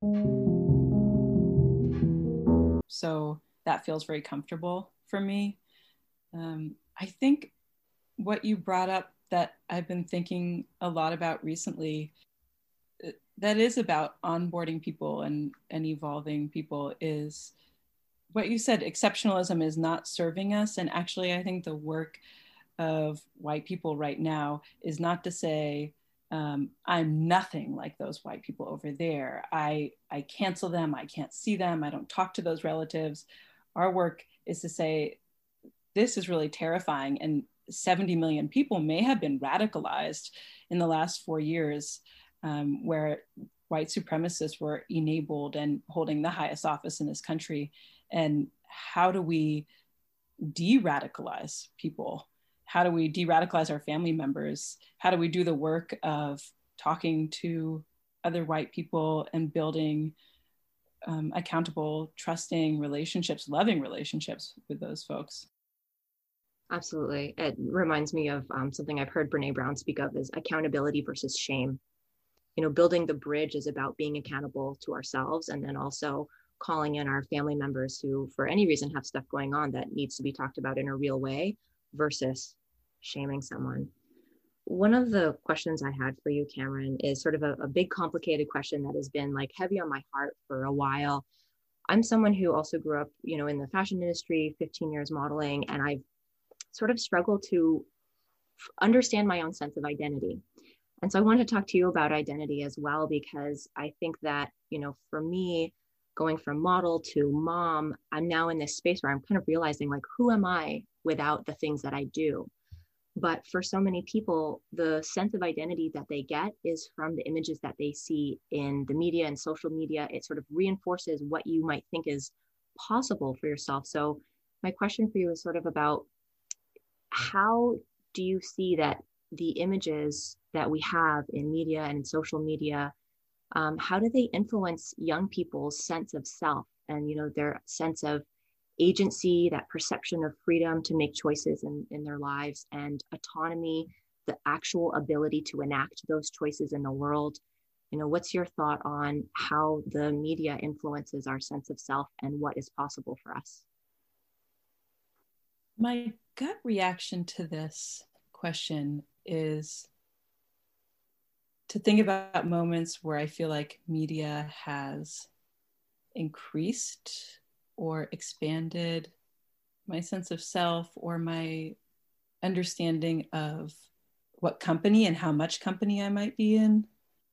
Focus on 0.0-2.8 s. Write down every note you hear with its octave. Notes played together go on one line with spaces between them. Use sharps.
G#3
C3
F3
C2
G#3
C3
F3
C2
E2
E3
A#3
E2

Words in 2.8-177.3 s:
So that feels very comfortable for me. Um, I think what you brought up that I've been thinking a lot about recently uh, that is about onboarding people and, and evolving people is what you said exceptionalism is not serving us. And actually i think the work of white people right now is not to say um, i'm nothing like those white people over there. I i cancel them. I can't see them. I don't talk to those relatives. Our work is to say this is really terrifying. And 70 million people may have been radicalized in the last four years um, where white supremacists were enabled and holding the highest office in this country and how do we de-radicalize people? How do we de-radicalize our family members? How do we do the work of talking to other white people and building um, accountable trusting relationships loving relationships with those folks? Absolutely. It reminds me of um, something i've heard brene brown speak of is accountability versus shame. You know building the bridge is about being accountable to ourselves and then also calling in our family members who for any reason have stuff going on that needs to be talked about in a real way versus shaming someone. One of the questions i had for you cameron is sort of a, a big complicated question that has been like heavy on my heart for a while. I'm someone who also grew up you know in the fashion industry 15 years modeling and i've sort of struggled to understand my own sense of identity. And so i wanted to talk to you about identity as well because i think that you know for me going from model to mom, I'm now in this space where I'm kind of realizing like, who am I without the things that I do? But for so many people, the sense of identity that they get is from the images that they see in the media and social media. It sort of reinforces what you might think is possible for yourself. So, my question for you is sort of about how do you see that the images that we have in media and in social media um, how do they influence young people's sense of self and you know their sense of agency that perception of freedom to make choices in, in their lives and autonomy the actual ability to enact those choices in the world? You know what's your thought on how the media influences our sense of self and what is possible for us? My gut reaction to this question is to think about moments where I feel like media has increased or expanded my sense of self or my understanding of what company and how much company I might be in.